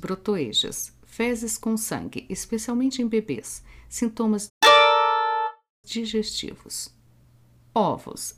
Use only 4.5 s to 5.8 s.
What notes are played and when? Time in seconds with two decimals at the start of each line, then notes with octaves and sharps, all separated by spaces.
4.63 A4 A#4 D5